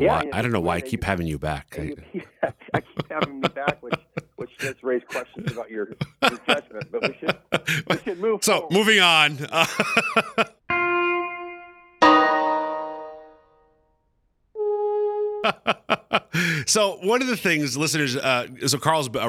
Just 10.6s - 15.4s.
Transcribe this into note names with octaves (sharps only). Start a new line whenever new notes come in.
F4
D#3 D#4 B4 C#5 D#5
G#4